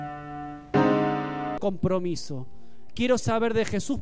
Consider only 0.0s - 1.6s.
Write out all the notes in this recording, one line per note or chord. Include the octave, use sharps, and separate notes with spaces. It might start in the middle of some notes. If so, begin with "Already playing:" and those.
Already playing: D3
D3 G#3 C4 D#4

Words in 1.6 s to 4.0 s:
compromiso. Quiero saber de Jesús,